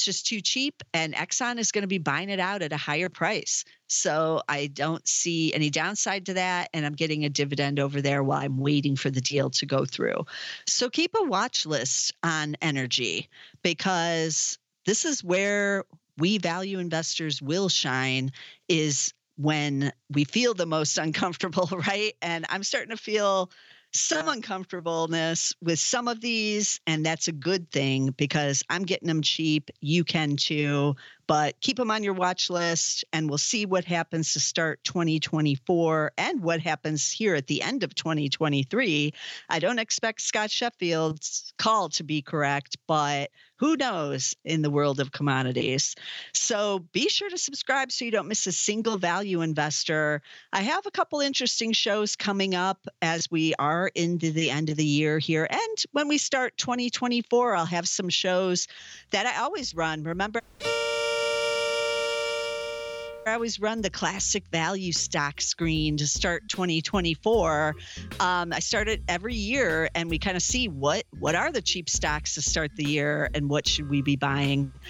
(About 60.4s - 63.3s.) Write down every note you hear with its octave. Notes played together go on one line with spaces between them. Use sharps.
A#4 D5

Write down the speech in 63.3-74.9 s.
I always run the classic value stock screen to start 2024. Um, I start it every year and we kind of see what what are the cheap stocks to start the year and what should we be buying.